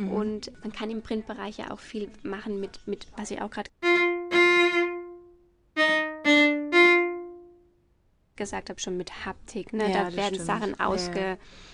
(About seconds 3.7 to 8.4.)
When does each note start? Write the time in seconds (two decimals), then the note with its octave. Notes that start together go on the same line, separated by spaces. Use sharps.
3.83 F4
4.31 F4
5.77 D#4
6.25 D4
6.73 F4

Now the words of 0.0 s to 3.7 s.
Mhm. Und man kann im Printbereich ja auch viel machen mit, mit was ich auch gerade